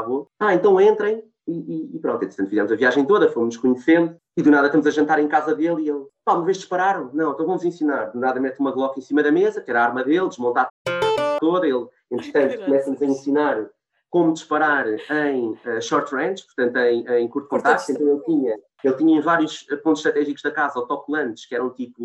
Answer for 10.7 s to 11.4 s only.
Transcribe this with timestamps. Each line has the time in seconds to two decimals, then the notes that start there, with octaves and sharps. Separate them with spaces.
10.87 F3
11.02 A4
11.18 D4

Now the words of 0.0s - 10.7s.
vou. Ah, então entrem. E, e, e pronto, entretanto fizemos a viagem toda, fomos conhecendo. E do nada estamos a jantar em casa dele e ele, pá, uma vez dispararam? Não, então vamos ensinar. Do nada mete uma Glock em cima da mesa, que era a arma dele, desmontar